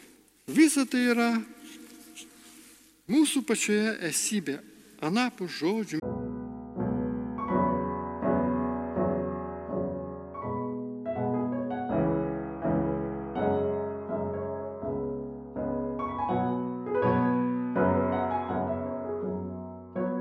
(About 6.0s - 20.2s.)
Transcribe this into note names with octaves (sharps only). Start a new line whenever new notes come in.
C#2 B2 F#3 B4
C#2 B2 F#3
C#6
E2 C#3 F#3 B3 B5
E2 C#3 F#3 B3
E2 C#3 F#3
E2 C#3 F#3
C#6
B2 G#3 B3 B5
E5
B2 G#3 B3 F#5
G#4
C#5
F#5
C#2 C#3 E3
C#2 C#3 E3
F#2 C#3 G#3 F#5
F#2 C#3 G#3 E5
C#5
C#5
C#2 C#3 G#3 B3 E5
C#2 C#3 G#3 B3
C#6
B5
G#5
B2 F#3 B3 F#5
G#4
B4
B2 F#3 B3 C#5
F#2 C#3 F#3 B3 B4
B4
F#5
G#5
F#2 C#3 F#3 B3 F#5
E5
C#5
G#4
F#2 F#3 B3
F#3 B3 C#5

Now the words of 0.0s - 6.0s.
Visa tai yra mūsų pačioje esybė, anapų žodžių,